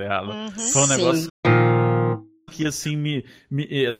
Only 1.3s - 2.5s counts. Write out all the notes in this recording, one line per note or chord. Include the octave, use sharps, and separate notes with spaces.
A#2 D#3 F3